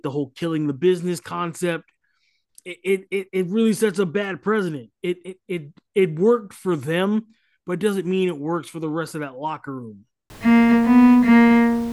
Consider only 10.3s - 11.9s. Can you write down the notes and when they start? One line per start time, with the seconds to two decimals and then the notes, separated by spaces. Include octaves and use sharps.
10.43 A#3
10.84 B3
11.25 A#3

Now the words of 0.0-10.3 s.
The whole killing the business concept. It it, it really sets a bad precedent. It, it it it worked for them, but it doesn't mean it works for the rest of that locker room.